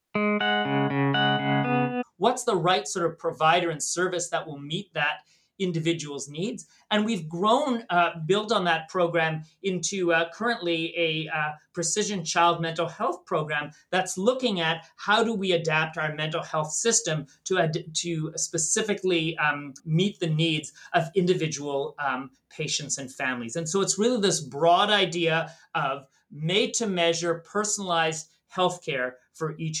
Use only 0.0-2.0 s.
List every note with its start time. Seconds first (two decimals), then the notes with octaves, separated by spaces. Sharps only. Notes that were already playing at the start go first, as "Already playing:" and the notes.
0.15 G#3
0.40 G#3 F#5
0.65 C#3
0.90 C#3
1.14 G#3 F#5
1.39 C#3
1.64 B3